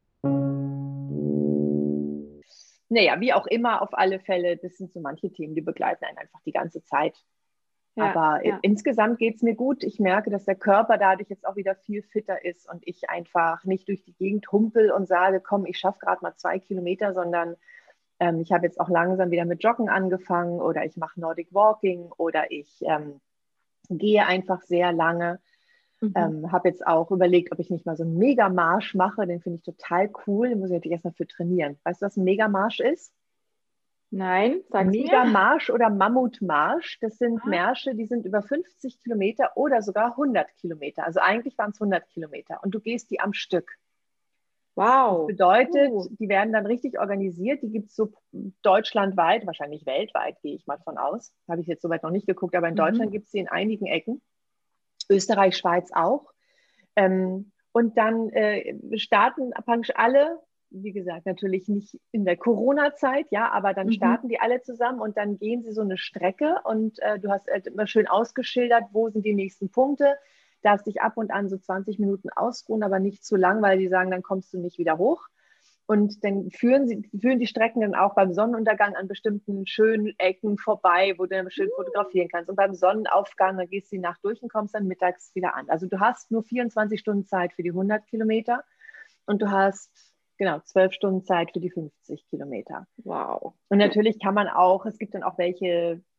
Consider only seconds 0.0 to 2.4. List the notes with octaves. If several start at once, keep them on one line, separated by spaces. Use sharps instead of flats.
C#3 C#4
D2